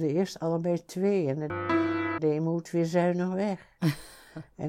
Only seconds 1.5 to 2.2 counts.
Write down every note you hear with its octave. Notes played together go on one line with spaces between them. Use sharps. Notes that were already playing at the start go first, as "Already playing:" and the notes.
Already playing: G2 F3
E4